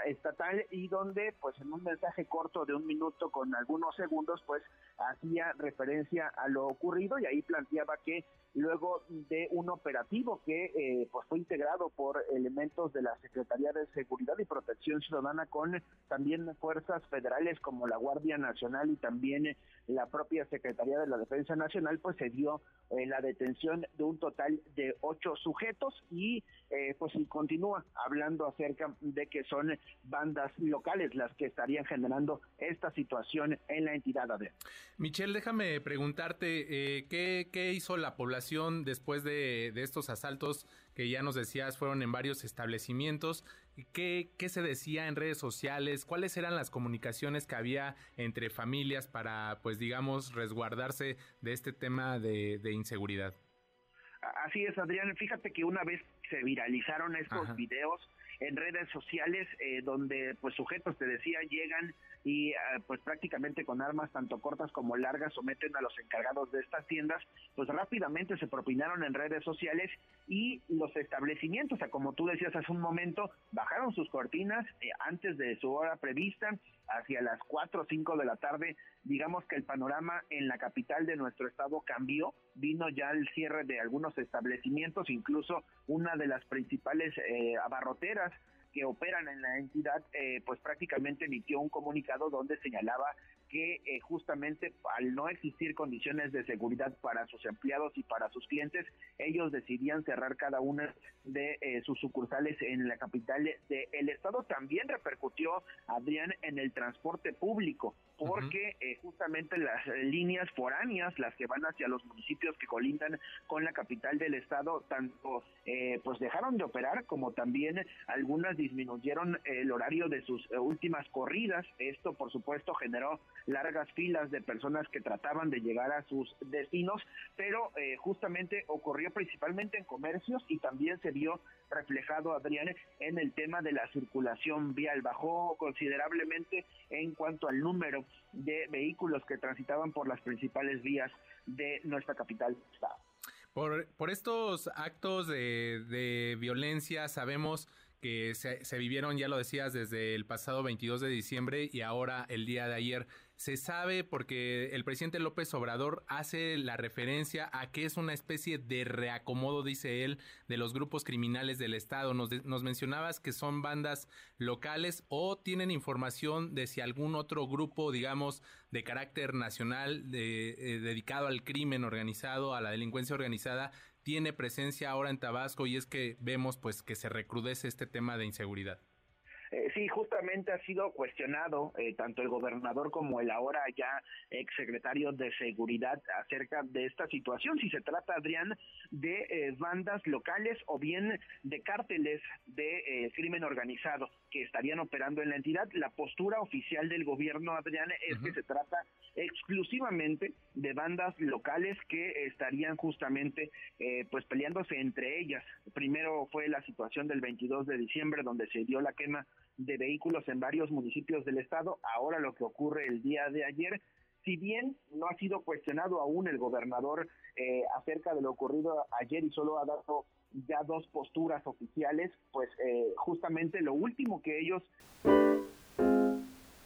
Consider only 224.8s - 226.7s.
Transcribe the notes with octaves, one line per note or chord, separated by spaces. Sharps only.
A3 D4 G4 B4
G#3 C4 F4